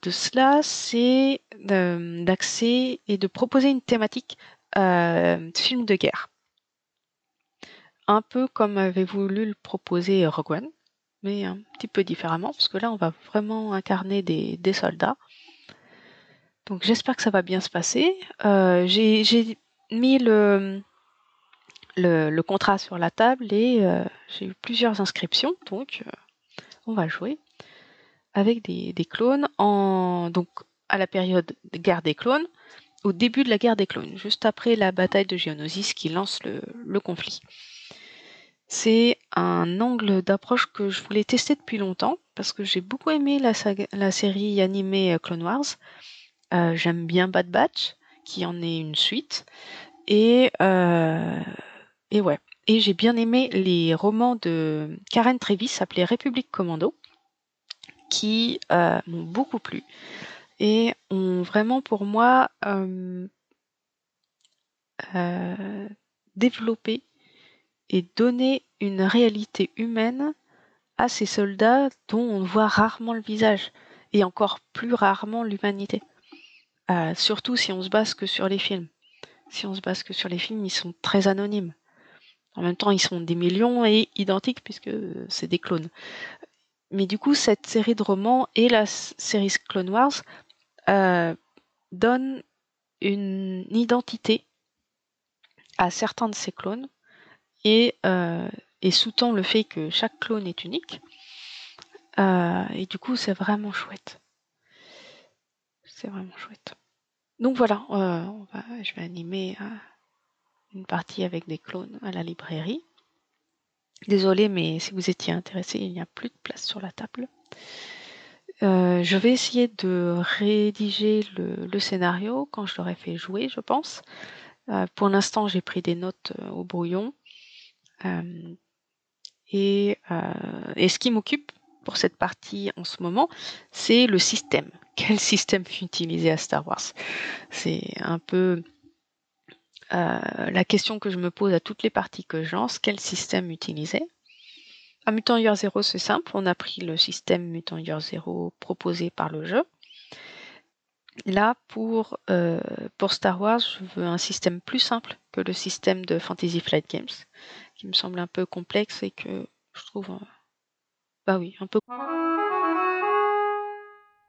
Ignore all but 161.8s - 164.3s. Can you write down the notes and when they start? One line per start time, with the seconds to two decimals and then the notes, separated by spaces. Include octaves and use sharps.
161.90 B3
161.98 C#4
162.07 E4
162.37 G#4
162.50 F#4
162.63 E4
162.74 F#4
163.02 G#4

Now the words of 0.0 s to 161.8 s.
cela, c'est d'axer et de proposer une thématique euh, film de guerre. Un peu comme avait voulu le proposer Rogue One, mais un petit peu différemment, parce que là, on va vraiment incarner des soldats. Donc j'espère que ça va bien se passer. Euh, j'ai mis le, contrat sur la table et euh, j'ai eu plusieurs inscriptions, donc euh, on va jouer avec des, clones donc à la période de guerre des clones au début de la guerre des clones, juste après la bataille de Geonosis qui lance le, conflit. C'est un angle d'approche que je voulais tester depuis longtemps parce que j'ai beaucoup aimé la série animée Clone Wars. Euh, j'aime bien Bad Batch, qui en est une suite. Et, euh, et ouais. Et j'ai bien aimé les romans de Karen Trevis appelés République Commando, qui euh, m'ont beaucoup plu et ont vraiment pour moi développé et donné une réalité humaine à ces soldats dont on voit rarement le visage et encore plus rarement l'humanité. Euh, surtout si on se base que sur les films. Si on se base que sur les films, ils sont très anonymes. En même temps, ils sont des millions et identiques puisque c'est des clones. Mais du coup, cette série de romans et la série Clone Wars euh, donnent une identité à certains de ces clones et, euh, et sous-tend le fait que chaque clone est unique. et du coup, c'est vraiment chouette. C'est vraiment chouette. Donc voilà, euh, je vais animer euh, une partie avec des clones à la librairie. Désolé, mais si vous étiez intéressé, il n'y a plus de place sur la table. Euh, je vais essayer de rédiger le, scénario quand je l'aurai fait jouer, je pense. pour l'instant, j'ai pris des notes au brouillon. et, ce qui m'occupe, pour cette partie en ce moment, c'est le système. Quel système utiliser à Star Wars? C'est un peu euh, la question que je me pose à toutes les parties que je lance. Quel système utiliser? À Mutant Year Zero, c'est simple. On a pris le système Mutant Year Zero proposé par le jeu. Là, pour, euh, pour Star Wars, je veux un système plus simple que le système de Fantasy Flight Games, qui me semble un peu complexe et que je trouve bah oui, un peu